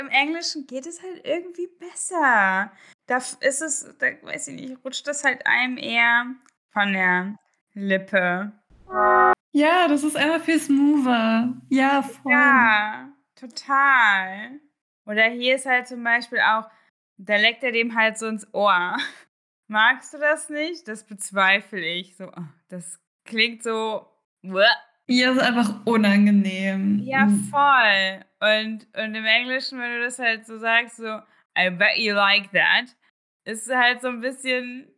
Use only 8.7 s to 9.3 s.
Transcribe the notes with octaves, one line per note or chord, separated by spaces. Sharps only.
G#3 C4 F#4 D#5